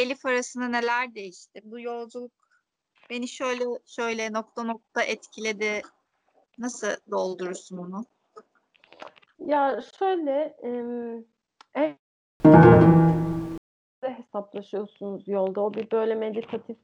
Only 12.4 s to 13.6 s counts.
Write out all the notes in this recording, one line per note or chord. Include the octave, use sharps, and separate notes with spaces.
D#3
E2
A#2
F2
E3